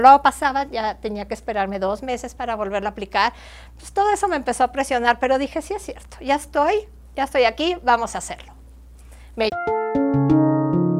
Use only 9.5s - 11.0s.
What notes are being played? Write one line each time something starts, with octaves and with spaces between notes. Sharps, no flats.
F5
A4
C#4
C#3
D#4
F3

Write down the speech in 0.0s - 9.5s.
lo pasaba, ya tenía que esperarme dos meses para volverlo a aplicar. Pues todo eso me empezó a presionar, pero dije, sí es cierto, ya estoy, ya estoy aquí, vamos a hacerlo. Me